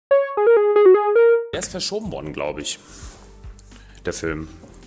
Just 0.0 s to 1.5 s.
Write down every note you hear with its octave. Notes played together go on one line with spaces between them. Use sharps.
C#5
G#4
A#4
G#4
G#4
F#4
G#4
A#4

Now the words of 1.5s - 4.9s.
Der ist verschoben worden, glaube ich. Der Film.